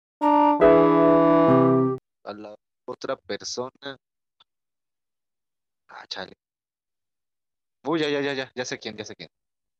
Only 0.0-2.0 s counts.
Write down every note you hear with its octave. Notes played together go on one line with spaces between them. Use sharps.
D4 A#5
E3 D4 G#4 B4 E5
C3 G4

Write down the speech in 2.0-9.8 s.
a la otra persona. Ah, chale. Uy, ya, ya, ya, ya, ya sé quién, ya sé quién.